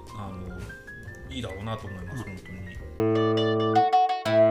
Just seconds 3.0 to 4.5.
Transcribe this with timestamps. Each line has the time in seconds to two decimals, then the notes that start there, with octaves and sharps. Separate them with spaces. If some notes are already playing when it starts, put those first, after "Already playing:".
Already playing: A2
3.15 D5
3.37 D5
3.60 D5
3.75 F#4
3.93 F#4
4.09 F#4
4.25 A2 E4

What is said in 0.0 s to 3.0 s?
あのいいだろうなと思います本当に、